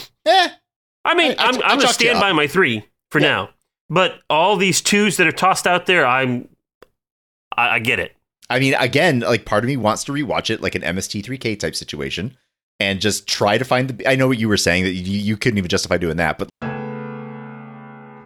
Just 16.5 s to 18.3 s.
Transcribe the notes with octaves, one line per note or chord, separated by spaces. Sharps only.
C#2 A3 B3 G5 G#6 E7